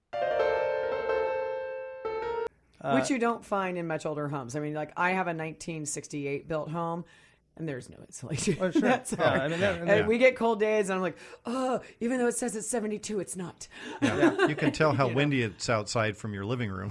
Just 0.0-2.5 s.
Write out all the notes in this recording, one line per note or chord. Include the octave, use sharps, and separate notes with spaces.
D5 F5
C5 D#5
A#4 D5
A4 C5
A#4
A4 C5
A4 C5
A4
A#4